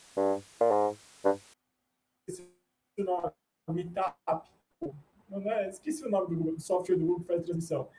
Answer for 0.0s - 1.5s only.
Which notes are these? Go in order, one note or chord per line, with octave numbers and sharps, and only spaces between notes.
G2
A#2
G#2
G2